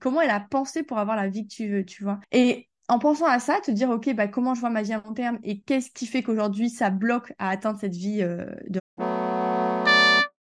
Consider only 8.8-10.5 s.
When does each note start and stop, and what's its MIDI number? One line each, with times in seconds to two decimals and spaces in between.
8.99 10.19 54
8.99 10.19 57
8.99 10.19 59
9.86 10.22 74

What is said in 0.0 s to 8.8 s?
Comment elle a pensé pour avoir la vie que tu veux, tu vois? Et en pensant à ça, te dire ok, bah comment je vois ma vie à long terme et qu'est-ce qui fait qu'aujourd'hui ça bloque à atteindre cette vie euh, de